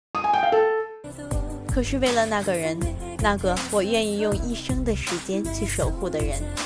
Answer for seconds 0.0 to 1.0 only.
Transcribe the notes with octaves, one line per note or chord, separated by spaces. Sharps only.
D#6
G#5
G5
F5
A4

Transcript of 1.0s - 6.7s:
可是为了那个人，那个我愿意用一生的时间去守护的人，